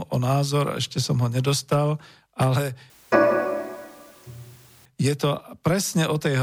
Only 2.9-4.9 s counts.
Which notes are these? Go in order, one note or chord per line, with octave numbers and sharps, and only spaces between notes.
C#4 D4 E4 F#4 B4